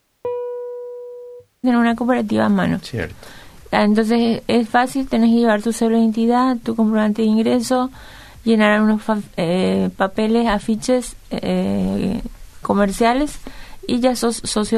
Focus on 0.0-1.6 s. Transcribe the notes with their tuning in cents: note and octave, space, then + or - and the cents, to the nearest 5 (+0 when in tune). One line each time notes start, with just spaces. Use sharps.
B4 -20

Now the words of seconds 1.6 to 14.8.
tener una cooperativa a mano. Cierto. Ah, entonces es fácil, tenés que llevar tu cédula de identidad, tu comprobante de ingreso, llenar unos eh, papeles, afiches eh, comerciales y ya sos socio